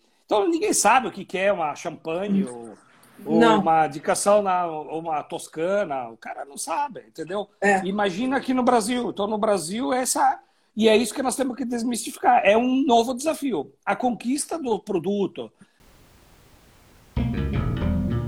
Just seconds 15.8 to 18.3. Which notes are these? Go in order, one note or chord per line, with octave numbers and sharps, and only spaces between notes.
B1 E3 A#3
C#2 F#2
E1 A1 G#2 C#3
D#1 E2 F3 G3
D2 A#2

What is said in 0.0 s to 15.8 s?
Então ninguém sabe o que é uma champanhe ou, ou uma indicação na uma toscana. O cara não sabe, entendeu? É. Imagina aqui no Brasil. Então no Brasil essa e é isso que nós temos que desmistificar. É um novo desafio. A conquista do produto,